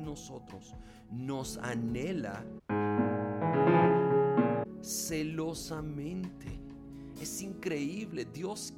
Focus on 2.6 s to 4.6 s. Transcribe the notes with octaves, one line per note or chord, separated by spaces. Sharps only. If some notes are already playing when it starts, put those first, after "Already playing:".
G#2
A#2
E3
C#3
F3
E3
C#3
C#3
A#2